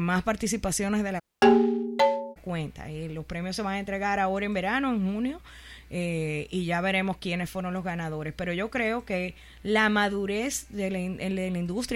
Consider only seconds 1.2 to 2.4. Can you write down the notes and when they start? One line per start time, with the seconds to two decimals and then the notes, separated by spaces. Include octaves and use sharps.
1.42 A#3 G4 G#4 G5 G#5
1.99 C#5 A5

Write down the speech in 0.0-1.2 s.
más participaciones de la